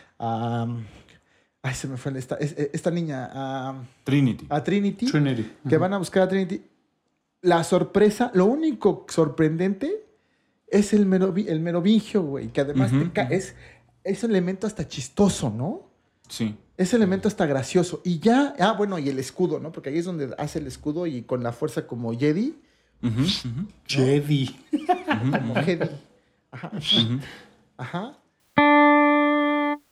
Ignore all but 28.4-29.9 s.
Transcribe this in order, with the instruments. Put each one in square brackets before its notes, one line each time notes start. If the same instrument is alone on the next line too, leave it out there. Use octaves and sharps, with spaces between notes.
[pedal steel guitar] D4